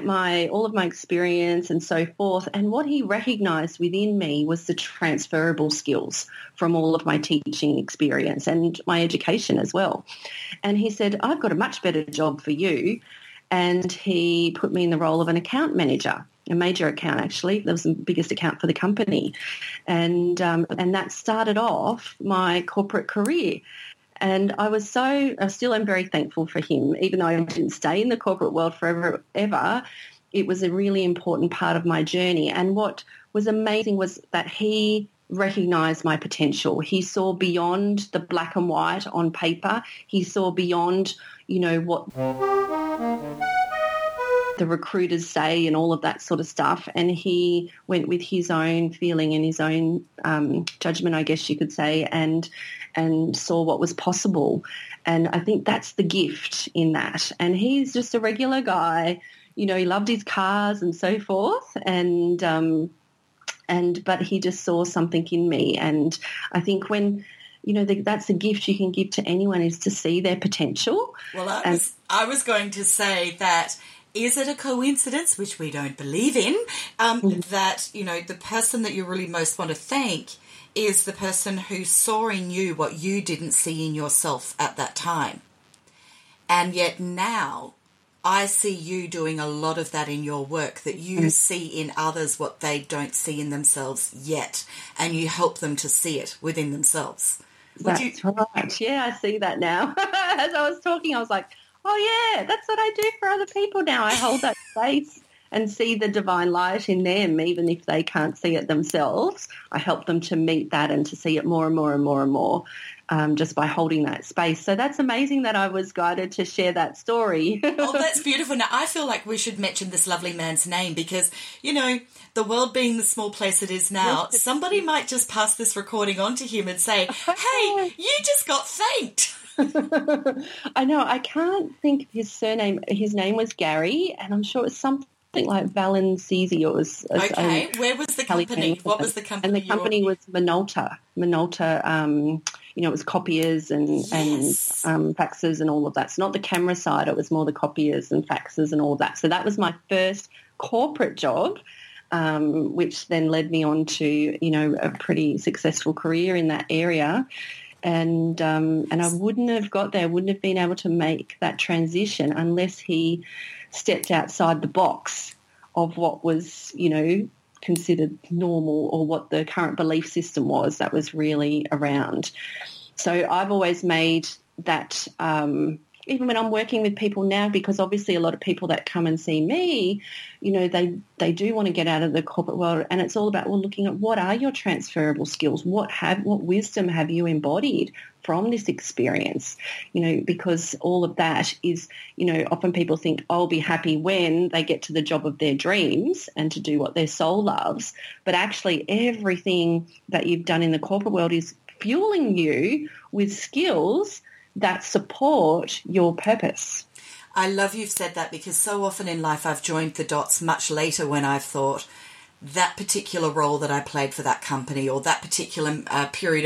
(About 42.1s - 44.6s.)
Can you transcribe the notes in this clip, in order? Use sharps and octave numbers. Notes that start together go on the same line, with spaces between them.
C3
G4
D#4
A#3
D3
F#5
D#5
B4